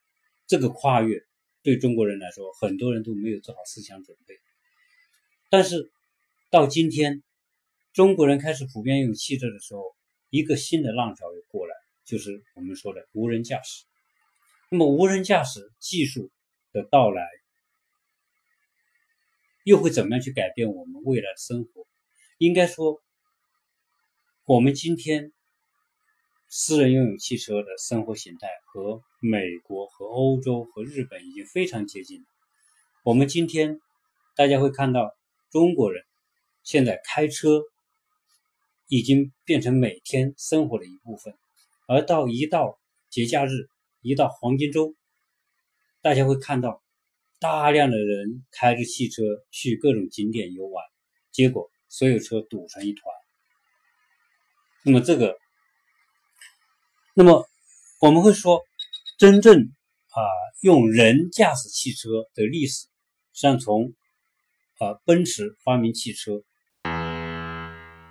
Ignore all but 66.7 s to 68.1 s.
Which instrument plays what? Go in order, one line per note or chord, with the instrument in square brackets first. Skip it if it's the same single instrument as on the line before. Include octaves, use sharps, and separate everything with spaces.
[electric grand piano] E2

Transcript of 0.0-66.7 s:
这个跨越对中国人来说，很多人都没有做好思想准备。但是到今天，中国人开始普遍用汽车的时候，一个新的浪潮又过来，就是我们说的无人驾驶。那么，无人驾驶技术的到来，又会怎么样去改变我们未来的生活？应该说，我们今天私人拥有汽车的生活形态和美国、和欧洲、和日本已经非常接近了。我们今天大家会看到。中国人现在开车已经变成每天生活的一部分，而到一到节假日，一到黄金周，大家会看到大量的人开着汽车去各种景点游玩，结果所有车堵成一团。那么这个，那么我们会说，真正啊用人驾驶汽车的历史，实际上从。啊，奔驰发明汽车